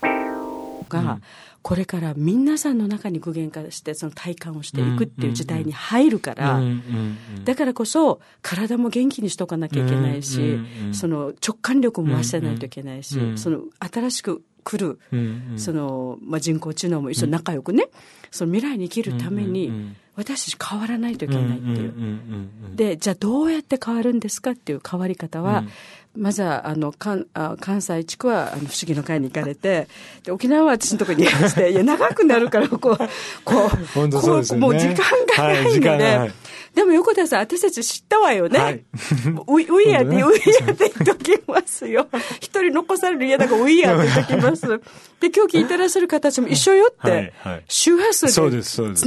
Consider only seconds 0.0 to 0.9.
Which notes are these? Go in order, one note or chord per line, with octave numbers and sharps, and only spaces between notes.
C4 D#4 E4 G4 A4 A#4